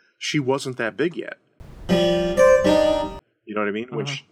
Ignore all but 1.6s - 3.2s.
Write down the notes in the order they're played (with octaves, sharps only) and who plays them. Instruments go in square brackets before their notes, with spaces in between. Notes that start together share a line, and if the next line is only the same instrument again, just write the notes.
[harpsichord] F3 G3
[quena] C5 [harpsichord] D5
[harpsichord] G3 D4 [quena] D#4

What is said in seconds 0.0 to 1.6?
she wasn't that big yet.